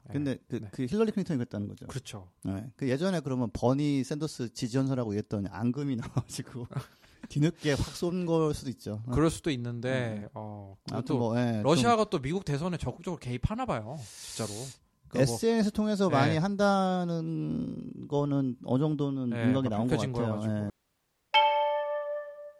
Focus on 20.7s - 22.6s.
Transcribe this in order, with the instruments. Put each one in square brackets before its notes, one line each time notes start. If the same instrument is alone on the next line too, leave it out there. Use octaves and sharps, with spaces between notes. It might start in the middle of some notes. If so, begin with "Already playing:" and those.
[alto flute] D5 [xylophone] A5 C#7 G7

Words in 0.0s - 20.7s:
예. 근데 그, 네. 그 힐러리 클린턴이 그랬다는 거죠. 그렇죠. 네. 그 예전에 그러면 버니 샌더스 지지연설하고 이랬더니 앙금이 나와가지고 뒤늦게 확 쏜 걸 수도 있죠. 어. 그럴 수도 있는데 어 아무튼 또뭐 예, 좀 러시아가 또 미국 대선에 적극적으로 개입하나 봐요. 진짜로. 그러니까 뭐 SNS 통해서 네. 많이 한다는 거는 어느 정도는 예, 윤곽이 다 나온 것 같아요.